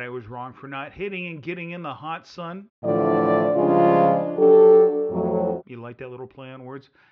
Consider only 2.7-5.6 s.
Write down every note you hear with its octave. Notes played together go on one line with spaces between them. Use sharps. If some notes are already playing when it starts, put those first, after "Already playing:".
A2 D3 E3 F3 D5
C#3 F3 G3 G#3 D4 F4
F#3 D4 G4 A4
F2 A2 F#3